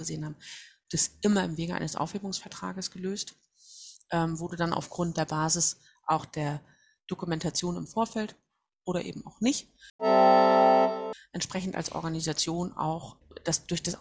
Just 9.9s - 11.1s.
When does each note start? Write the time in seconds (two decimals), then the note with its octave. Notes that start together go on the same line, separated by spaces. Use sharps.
10.02 G3 C4 A4 E5 A#5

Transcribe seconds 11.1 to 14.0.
entsprechend als Organisation auch das durch das